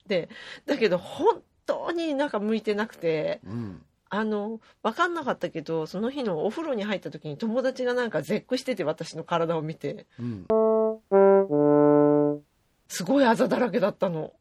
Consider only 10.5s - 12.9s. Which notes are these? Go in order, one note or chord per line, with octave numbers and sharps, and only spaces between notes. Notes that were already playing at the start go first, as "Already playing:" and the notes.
Already playing: A3
G3
D3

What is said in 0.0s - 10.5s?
で、だけど本当になんか向いてなくて、うん。あの、わかんなかったけど、その日のお風呂に入った時に友達がなんか絶句してて私の体を見て、うん。